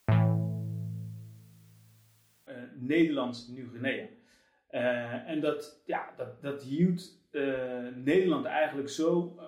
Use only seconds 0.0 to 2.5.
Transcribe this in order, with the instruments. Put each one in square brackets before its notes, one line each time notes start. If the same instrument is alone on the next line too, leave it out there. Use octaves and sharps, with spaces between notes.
[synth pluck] A2 E3